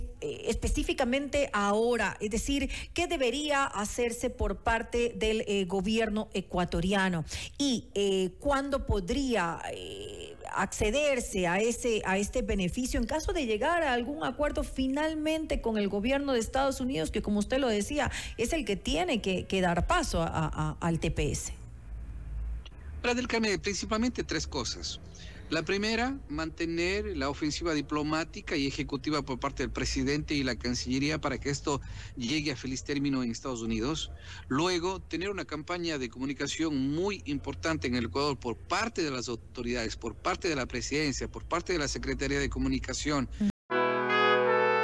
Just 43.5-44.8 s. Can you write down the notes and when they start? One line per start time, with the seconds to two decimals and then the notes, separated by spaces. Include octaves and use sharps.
43.69 B2 G#3 B3 E4
44.07 G#4
44.45 A4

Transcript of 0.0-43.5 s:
específicamente ahora? Es decir, ¿qué debería hacerse por parte del gobierno ecuatoriano? ¿Y cuándo podría accederse a, ese, a este beneficio en caso de llegar a algún acuerdo finalmente con el gobierno de Estados Unidos, que como usted lo decía, es el que tiene que, dar paso al TPS? Para del principalmente tres cosas. La primera, mantener la ofensiva diplomática y ejecutiva por parte del presidente y la Cancillería para que esto llegue a feliz término en Estados Unidos. Luego, tener una campaña de comunicación muy importante en el Ecuador por parte de las autoridades, por parte de la presidencia, por parte de la Secretaría de Comunicación